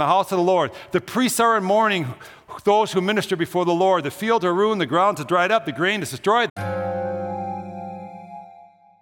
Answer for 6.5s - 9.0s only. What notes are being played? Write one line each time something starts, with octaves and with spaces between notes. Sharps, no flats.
G2 F3 F#3 F5 G5 G#5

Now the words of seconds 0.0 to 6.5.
the house of the Lord. The priests are in mourning, those who minister before the Lord. The fields are ruined, the ground is dried up, the grain is destroyed,